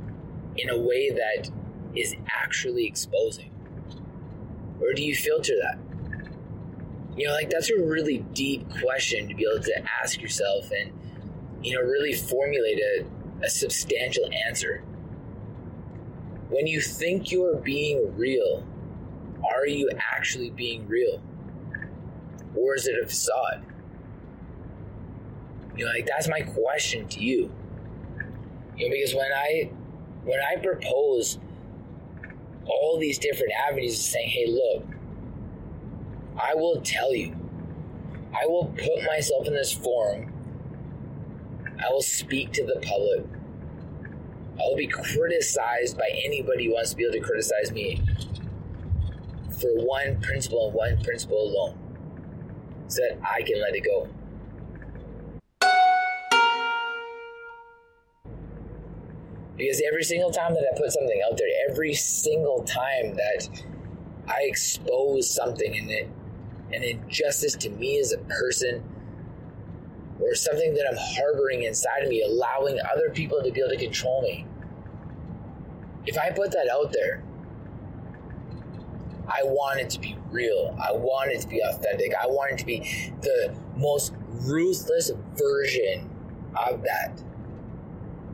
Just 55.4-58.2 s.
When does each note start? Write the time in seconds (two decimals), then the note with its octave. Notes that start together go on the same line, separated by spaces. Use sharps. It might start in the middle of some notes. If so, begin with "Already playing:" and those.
55.62 F#5
56.31 A#4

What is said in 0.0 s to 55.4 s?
in a way that is actually exposing? Or do you filter that? You know, like that's a really deep question to be able to ask yourself. And you know, really formulate a, a substantial answer. When you think you're being real, are you actually being real? Or is it a facade? You know, like that's my question to you. You know, because when I when I propose all these different avenues of saying, hey, look, I will tell you, I will put myself in this forum, I will speak to the public, I will be criticized by anybody who wants to be able to criticize me for one principle and one principle alone, so that I can let it go.